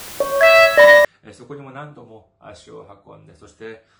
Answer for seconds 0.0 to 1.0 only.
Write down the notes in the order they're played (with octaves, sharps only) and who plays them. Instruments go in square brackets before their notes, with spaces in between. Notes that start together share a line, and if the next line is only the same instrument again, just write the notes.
[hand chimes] C#5
[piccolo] E5 [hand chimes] G#6 B6
[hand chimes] D5 B5 [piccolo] A#6